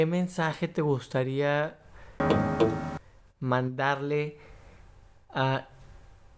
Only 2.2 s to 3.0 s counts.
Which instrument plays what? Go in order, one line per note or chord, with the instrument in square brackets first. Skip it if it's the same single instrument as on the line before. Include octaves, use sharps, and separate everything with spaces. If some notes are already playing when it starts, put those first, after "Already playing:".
Already playing: [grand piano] F#1 E2 D#3 G#3 C#4
[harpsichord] G#2
A2